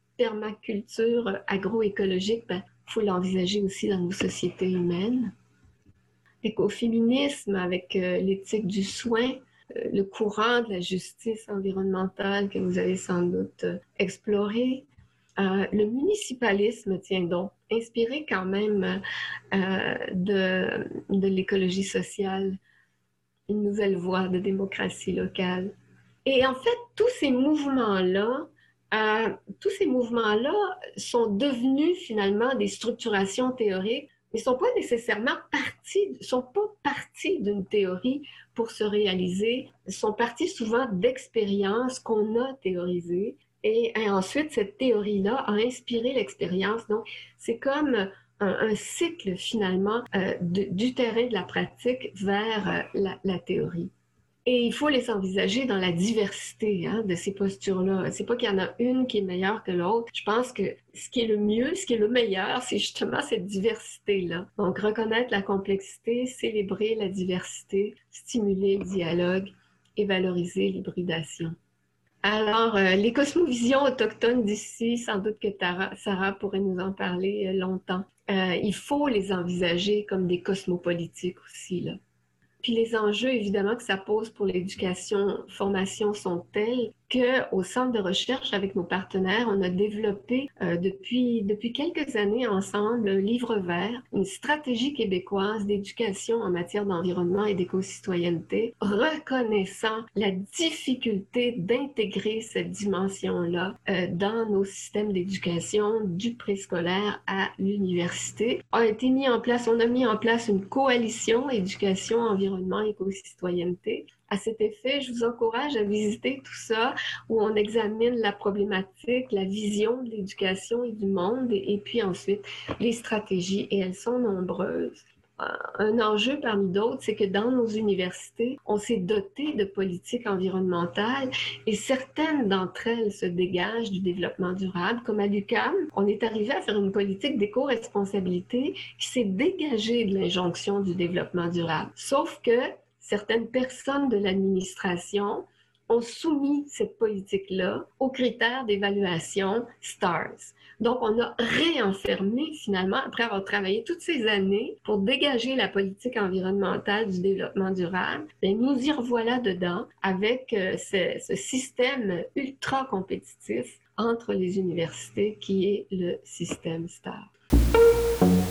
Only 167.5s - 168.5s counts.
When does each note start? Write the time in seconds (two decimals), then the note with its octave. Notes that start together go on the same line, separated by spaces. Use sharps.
167.53 A#1
167.74 A#4
168.21 F#2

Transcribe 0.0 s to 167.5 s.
permaculture agroécologique, il ben, faut l'envisager aussi dans nos sociétés humaines l'écoféminisme, avec euh, l'éthique du soin, euh, le courant de la justice environnementale que vous avez sans doute euh, exploré, le municipalisme, tiens donc, inspiré quand même de, l'écologie sociale, une nouvelle voie de démocratie locale. Et en fait, tous ces mouvements-là, tous ces mouvements-là sont devenus finalement des structurations théoriques ne sont pas nécessairement partis, sont pas partis d'une théorie pour se réaliser, sont partis souvent d'expériences qu'on a théorisées. Et, ensuite, cette théorie-là a inspiré l'expérience. Donc, c'est comme un, cycle finalement euh, du terrain de la pratique vers euh, la théorie. Et il faut les envisager dans la diversité hein, de ces postures-là. C'est pas qu'il y en a une qui est meilleure que l'autre. Je pense que ce qui est le mieux, ce qui est le meilleur, c'est justement cette diversité-là. Donc, reconnaître la complexité, célébrer la diversité, stimuler le dialogue et valoriser l'hybridation. Alors, euh, les cosmovisions autochtones d'ici, sans doute que Sarah pourrait nous en parler euh, longtemps. Euh, il faut les envisager comme des cosmopolitiques aussi, là. Puis les enjeux, évidemment, que ça pose pour l'éducation, formation sont tels qu'au centre de recherche avec nos partenaires, on a développé euh, depuis, depuis quelques années ensemble livre vert, une stratégie québécoise d'éducation en matière d'environnement et d'éco-citoyenneté, reconnaissant la difficulté d'intégrer cette dimension-là euh, dans nos systèmes d'éducation du préscolaire à l'université. A été mis en place, on a mis en place une coalition éducation, environnement, éco-citoyenneté à cet effet, je vous encourage à visiter tout ça, où on examine la problématique, la vision de l'éducation et du monde, et, puis ensuite les stratégies, et elles sont nombreuses. Euh, un enjeu parmi d'autres, c'est que dans nos universités, on s'est doté de politiques environnementales et certaines d'entre elles se dégagent du développement durable. Comme à l'UQAM, on est arrivé à faire une politique d'éco-responsabilité qui s'est dégagée de l'injonction du développement durable. Sauf que certaines personnes de l'administration ont soumis cette politique-là aux critères d'évaluation STARS. Donc, on a réenfermé finalement, après avoir travaillé toutes ces années pour dégager la politique environnementale du développement durable, et nous y revoilà dedans avec euh, ce, ce système ultra compétitif entre les universités qui est le système STARS.